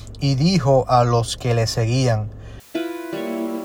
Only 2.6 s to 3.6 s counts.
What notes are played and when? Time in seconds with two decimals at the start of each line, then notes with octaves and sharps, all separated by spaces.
2.75 E4 F4 B4
3.13 G3 A#3 E4 C#5